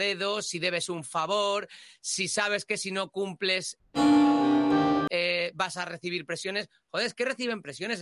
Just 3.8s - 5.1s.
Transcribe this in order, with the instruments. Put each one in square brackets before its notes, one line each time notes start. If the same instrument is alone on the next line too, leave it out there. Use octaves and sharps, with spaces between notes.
[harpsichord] E3 A#3 C#4 [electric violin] D4
[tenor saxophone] C3 [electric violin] D4
[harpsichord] D#2 [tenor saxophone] G4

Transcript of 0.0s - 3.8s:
dedo, si debes un favor, si sabes que si no cumples